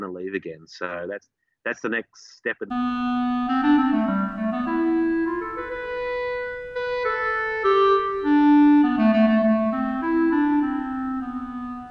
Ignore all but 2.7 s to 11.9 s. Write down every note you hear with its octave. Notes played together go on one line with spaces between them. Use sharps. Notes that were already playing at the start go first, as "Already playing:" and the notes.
Already playing: B3
C4
D4
C4
A3
G3
A3
B3
E4
F4
A4
B4
B4
B4
A4
G4
D4
B3
A3
A3
A3
A3
C4
E4
D4
C4
B3